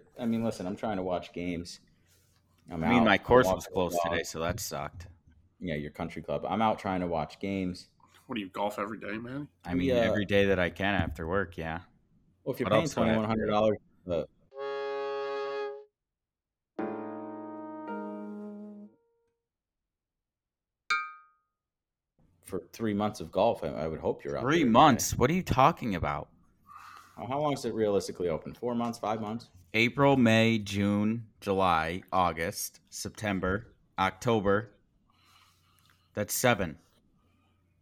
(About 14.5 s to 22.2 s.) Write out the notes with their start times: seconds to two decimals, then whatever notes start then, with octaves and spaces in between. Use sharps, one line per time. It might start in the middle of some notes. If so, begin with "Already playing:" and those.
14.54 G#4 C#5
16.79 A2 G#3 D4 D#4 F4
17.88 G#3 A#4
20.90 D#6 F6 G6 C#7 D7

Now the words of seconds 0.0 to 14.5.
I mean, listen, I'm trying to watch games. I'm I mean, out. my course was closed today, so that sucked. Yeah, your country club. I'm out trying to watch games. What do you golf every day, man? I mean, We, uh, every day that I can after work, yeah. Well, if you're What paying else do I have to do? $2,100 uh,